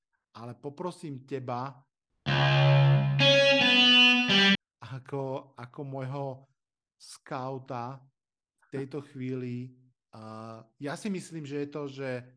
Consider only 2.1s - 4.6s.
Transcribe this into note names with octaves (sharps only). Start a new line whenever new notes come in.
C#2
C#4
B3
G3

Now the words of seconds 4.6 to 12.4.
ako, ako môjho skauta v tejto chvíli. Uh, ja si myslím, že je to, že